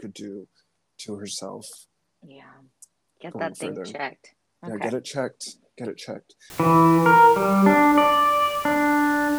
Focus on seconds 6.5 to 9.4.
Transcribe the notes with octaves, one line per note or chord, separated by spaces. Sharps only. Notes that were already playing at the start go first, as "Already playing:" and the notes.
E3
A#4
G3
D4
D5
D4